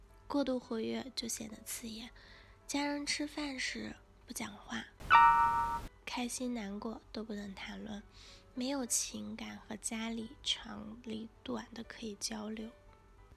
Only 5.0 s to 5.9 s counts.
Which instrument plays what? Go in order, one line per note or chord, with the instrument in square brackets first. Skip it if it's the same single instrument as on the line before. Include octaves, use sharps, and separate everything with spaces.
[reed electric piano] A#5 D6 E6 F#6